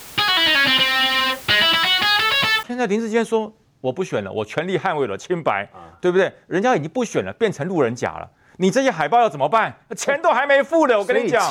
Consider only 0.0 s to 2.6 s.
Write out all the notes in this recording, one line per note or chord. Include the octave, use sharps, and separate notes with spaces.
G#4
F#4
E4
D#4
C#4
C4
C4
G#3
E4
E4
F#4
G#4
A4
C#5
A4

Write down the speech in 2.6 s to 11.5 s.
现在林志坚说我不选了，我全力捍卫了清白，啊、对不对？人家已经不选了，变成路人甲了。你这些海报要怎么办？钱都还没付呢，我跟你讲。